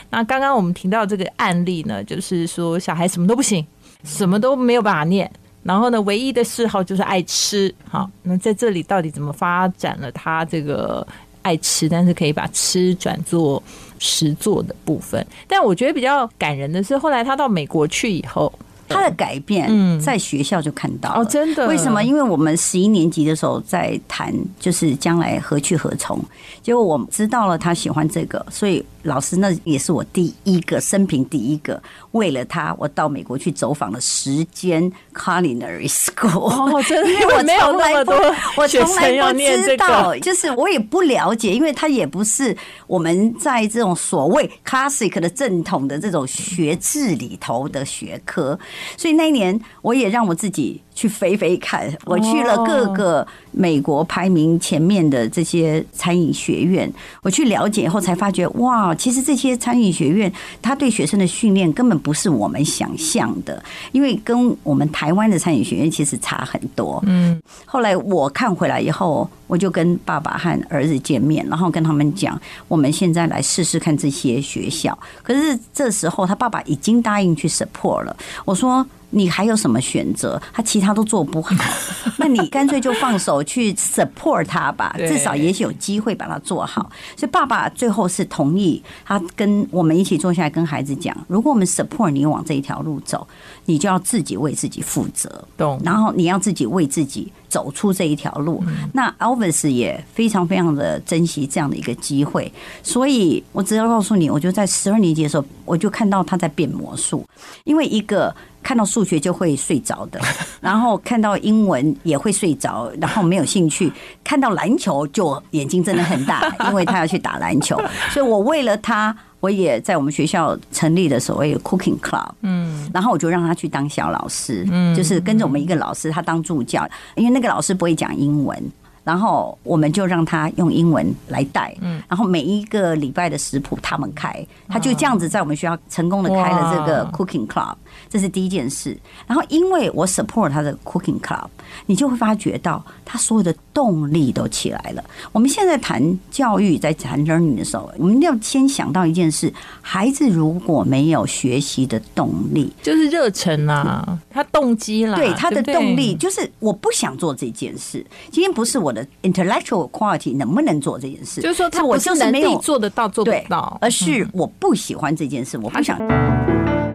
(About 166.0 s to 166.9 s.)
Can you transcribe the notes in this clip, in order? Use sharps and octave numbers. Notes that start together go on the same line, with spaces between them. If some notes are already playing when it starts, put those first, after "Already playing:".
Already playing: A3
D2 B2
D2
A2 E3
D4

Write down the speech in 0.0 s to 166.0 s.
那刚刚我们提到这个案例呢，就是说小孩什么都不行，什么都没有办法念，然后呢，唯一的嗜好就是爱吃。好，那在这里到底怎么发展了他这个？爱吃，但是可以把吃转做实作的部分。但我觉得比较感人的是，后来他到美国去以后，他的改变嗯在学校就看到了哦，真的？为什么？因为我们十一年级的时候在谈，就是将来何去何从。结果我知道了他喜欢这个，所以老师那也是我第一个生平第一个，为了他，我到美国去走访了十间 culinary school。哦，真的， 因为我没有从来不那么多，我从来不知道，就是我也不了解，因为他也不是我们在这种所谓 classic 的正统的这种学制里头的学科，所以那一年我也让我自己去飞飞看，我去了各个美国排名前面的这些餐饮学院，我去了解以后才发觉，哇，其实这些餐饮学院他对学生的训练根本不是我们想象的，因为跟我们台湾的餐饮学院其实差很多。嗯，后来我看回来以后，我就跟爸爸和儿子见面，然后跟他们讲，我们现在来试试看这些学校。可是这时候他爸爸已经答应去 support 了。我说。你还有什么选择？他其他都做不好，那你干脆就放手去 support 他吧，至少也许有机会把它做好。所以爸爸最后是同意，他跟我们一起坐下来跟孩子讲，如果我们 support 你往这一条路走，你就要自己为自己负责。懂。然后你要自己为自己走出这一条路。那 Elvis 也非常非常的珍惜这样的一个机会，所以我只要告诉你，我就在十二年级的时候，我就看到他在变魔术，因为一个。看到数学就会睡着的，然后看到英文也会睡着，然后没有兴趣。看到篮球就眼睛真的很大，因为他要去打篮球。所以我为了他，我也在我们学校成立了所谓的 Cooking Club。嗯，然后我就让他去当小老师，嗯就是跟着我们一个老师，他当助教，因为那个老师不会讲英文。然后我们就让他用英文来带，嗯然后每一个礼拜的食谱他们开，他就这样子在我们学校成功的开了这个 cooking club，这是第一件事。然后因为我 support 他的 cooking club，你就会发觉到他所有的动力都起来了。我们现在谈教育，在谈 learning 的时候，我们要先想到一件事：孩子如果没有学习的动力，就是热忱啦，他动机啦，对他的动力，就是我不想做这件事。今天不是我的 intellectual quality 能不能做这件事，就是说他我就是没有做得到，做不到，而是我不喜欢这件事，我不想。